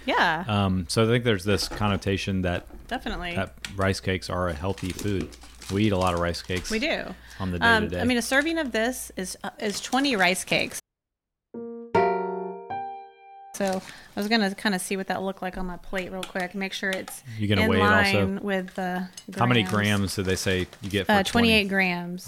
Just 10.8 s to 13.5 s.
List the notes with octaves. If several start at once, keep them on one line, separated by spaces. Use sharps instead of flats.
A#3
F#3 G4 A#4 E5 F5 A5 D7
G5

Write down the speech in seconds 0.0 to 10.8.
yeah, Um, so I think there's this connotation that definitely. that rice cakes are a healthy food. We eat a lot of rice cakes. We do. on the Um, day-to-day. I mean, a serving of this is uh, is 20 rice cakes.